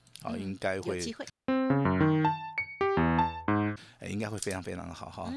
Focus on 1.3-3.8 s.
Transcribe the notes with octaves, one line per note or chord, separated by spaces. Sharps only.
C4
C#3
F#2
D#3
A5
C#7
G4
E2
A5
G#2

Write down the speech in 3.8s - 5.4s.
应该会非常非常的好哈。